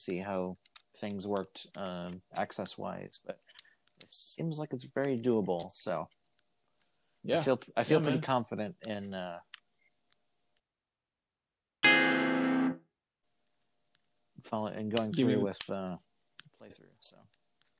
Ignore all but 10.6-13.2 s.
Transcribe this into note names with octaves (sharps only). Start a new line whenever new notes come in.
E3 C4 G#4